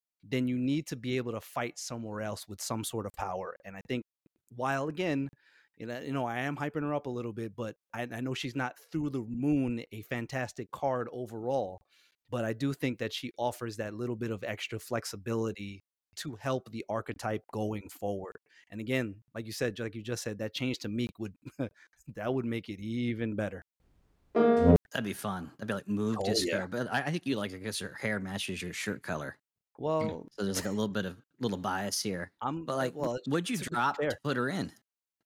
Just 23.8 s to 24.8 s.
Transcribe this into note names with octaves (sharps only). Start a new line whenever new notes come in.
G#3 A#3
F2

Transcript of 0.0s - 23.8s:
then you need to be able to fight somewhere else with some sort of power. And I think while again, you know, I am hyping her up a little bit, but I, I know she's not through the moon a fantastic card overall. But I do think that she offers that little bit of extra flexibility to help the archetype going forward. And again, like you said, like you just said, that change to Miek would that would make it even better.